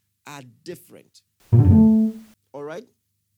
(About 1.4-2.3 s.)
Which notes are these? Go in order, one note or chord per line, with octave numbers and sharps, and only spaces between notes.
A#2
D3
F2
A3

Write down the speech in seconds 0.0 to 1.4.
are different.